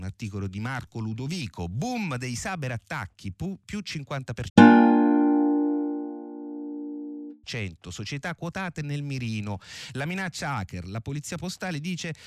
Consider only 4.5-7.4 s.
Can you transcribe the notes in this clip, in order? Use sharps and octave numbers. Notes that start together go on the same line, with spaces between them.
A#3 D4 F4 G5 G#5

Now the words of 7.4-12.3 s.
10%, società quotate nel mirino. La minaccia hacker, la polizia postale dice